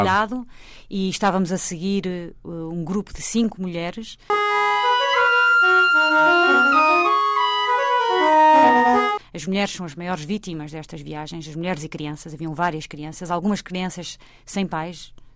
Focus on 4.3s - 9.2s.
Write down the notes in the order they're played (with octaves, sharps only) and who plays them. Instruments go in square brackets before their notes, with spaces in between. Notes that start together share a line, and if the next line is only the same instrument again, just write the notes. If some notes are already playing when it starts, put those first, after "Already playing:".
Already playing: [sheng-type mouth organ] G#4
[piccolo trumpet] B5
[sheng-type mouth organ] B4
C#5
[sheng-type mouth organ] B4 [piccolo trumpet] F6
[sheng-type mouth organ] B4
F#4
D#4
[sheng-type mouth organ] D#4 [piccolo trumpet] F6
[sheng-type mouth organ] F4
F#4
C#4
B3
C#4
[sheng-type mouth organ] D#4 [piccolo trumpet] D#6
[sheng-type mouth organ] F4
[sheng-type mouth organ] G#4 [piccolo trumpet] C#6
[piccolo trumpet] B5
[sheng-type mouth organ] B4 [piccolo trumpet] B5
[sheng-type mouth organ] C#5
B4
A#4
F#4
D#4
[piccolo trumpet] A#5
[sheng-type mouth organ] C#4
B3
B3
B3
G#4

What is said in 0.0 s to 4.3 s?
telhado. e estávamos a seguir uh, um grupo de cinco mulheres.